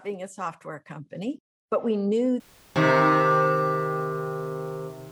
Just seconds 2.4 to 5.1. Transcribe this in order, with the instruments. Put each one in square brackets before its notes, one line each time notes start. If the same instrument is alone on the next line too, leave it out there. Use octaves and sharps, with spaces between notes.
[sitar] C3 D#3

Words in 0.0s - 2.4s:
being a software company but we knew